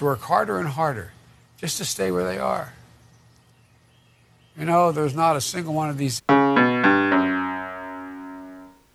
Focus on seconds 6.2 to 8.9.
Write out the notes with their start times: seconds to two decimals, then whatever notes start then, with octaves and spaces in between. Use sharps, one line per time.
6.29 C#3
6.56 B2
6.84 G2
7.11 F#2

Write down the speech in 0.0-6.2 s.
to work harder and harder just to stay where they are. You know, there's not a single one of these